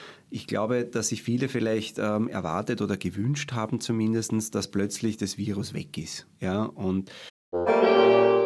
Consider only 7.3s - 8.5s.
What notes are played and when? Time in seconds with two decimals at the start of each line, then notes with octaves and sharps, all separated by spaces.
7.53 F2
7.67 G3 A3 A#3
7.82 A#3 C#4 G4
7.96 A#2